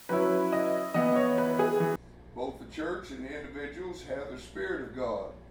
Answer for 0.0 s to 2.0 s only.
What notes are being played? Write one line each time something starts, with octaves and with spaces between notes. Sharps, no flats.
F#3 C#4 E4 B4
D#5
E3 B3 E4 D#5
C#5
B4
G#4
E3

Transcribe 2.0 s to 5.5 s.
Both the church and the individuals have the Spirit of God